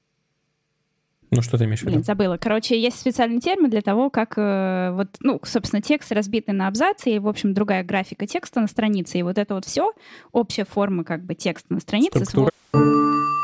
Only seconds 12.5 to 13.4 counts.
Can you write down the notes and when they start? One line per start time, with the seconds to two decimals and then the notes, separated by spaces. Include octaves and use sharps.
12.74 D3 A3 D4 D6
12.93 D6
13.13 D6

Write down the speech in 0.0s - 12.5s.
Ну, что ты имеешь в виду? Блин, забыла. Короче, есть специальный термин для того, как э, вот, ну, собственно, текст разбитый на абзацы, и, в общем, другая графика текста на странице. И вот это вот все, общая форма как бы текста на странице Структура?